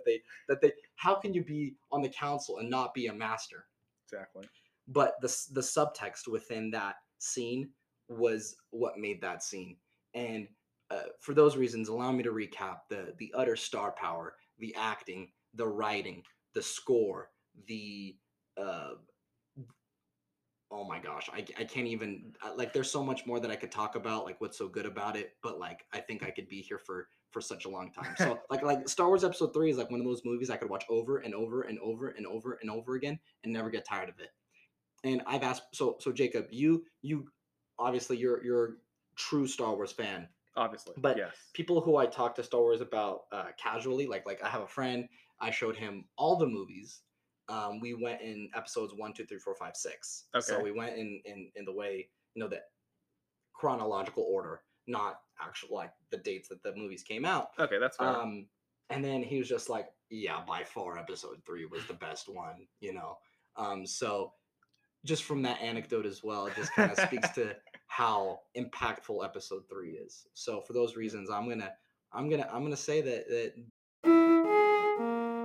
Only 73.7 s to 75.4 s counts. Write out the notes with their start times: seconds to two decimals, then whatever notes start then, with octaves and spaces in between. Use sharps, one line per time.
74.05 E4
74.46 G#4
74.97 A#3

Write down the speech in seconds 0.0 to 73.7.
they that they. How can you be on the council and not be a master? Exactly. but the the subtext within that scene was what made that scene and uh, for those reasons allow me to recap the the utter star power the acting the writing the score the uh oh my gosh I, I can't even uh, like there's so much more that i could talk about like what's so good about it but like i think i could be here for for such a long time so like like star wars episode 3 is like one of those movies i could watch over and over and over and over and over again and never get tired of it and I've asked so so Jacob, you you obviously you're you're a true Star Wars fan. Obviously. But yes. People who I talk to Star Wars about uh, casually, like like I have a friend, I showed him all the movies. Um, we went in episodes one, two, three, four, five, six. Okay. So we went in in in the way you know that chronological order, not actual like the dates that the movies came out. Okay, that's fine. Um, and then he was just like, yeah, by far, episode three was the best one, you know. Um, so just from that anecdote as well, it just kind of speaks to how impactful episode three is. So for those reasons, I'm gonna, I'm gonna, I'm gonna say that that